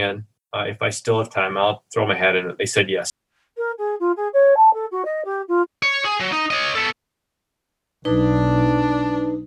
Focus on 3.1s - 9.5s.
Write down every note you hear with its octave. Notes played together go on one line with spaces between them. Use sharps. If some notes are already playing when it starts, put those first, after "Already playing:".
A#4
G#4
F4
G#4
C#5
A5
A4
F#4
D#5
G4
F4
C#5
G#4
F#3
D#4
C#5 D#5
B3 A4
B1 D4 D#4 B4